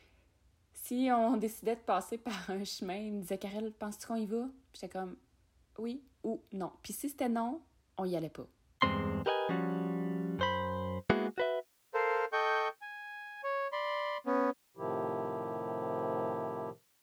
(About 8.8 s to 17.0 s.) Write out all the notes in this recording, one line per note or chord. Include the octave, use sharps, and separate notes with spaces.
E2 G2 G#3 C4 C6
G4 A#4 B4 D#5 F#5 G#5
F3 G3 C#4 F#4
F#2 C5 B5
G#3 A#3 B3 E4 F#4 G#4
F#4 B4 E5
A4 A#4 C5 F5
A4 D#5 G5 C#6 G6
G#5
C#5
D5 B5 C6
B3 C#4
A2 C3 D#3 F3 E4 G4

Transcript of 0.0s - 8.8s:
si on décidait de passer par un chemin, il me disait Karel, penses-tu qu'on y va? J'étais comme oui ou non. Puis si c'était non, on y allait pas.